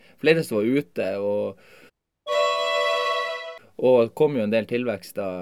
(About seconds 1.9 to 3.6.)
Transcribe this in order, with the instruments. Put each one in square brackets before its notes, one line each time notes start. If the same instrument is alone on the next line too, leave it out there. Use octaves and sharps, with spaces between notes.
[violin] B4 E5 [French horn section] D5 [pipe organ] C#6